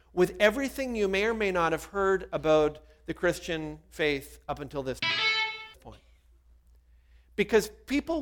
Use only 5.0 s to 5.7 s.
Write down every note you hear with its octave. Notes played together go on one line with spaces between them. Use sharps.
E4
G#4
A4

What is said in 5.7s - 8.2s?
point? Because people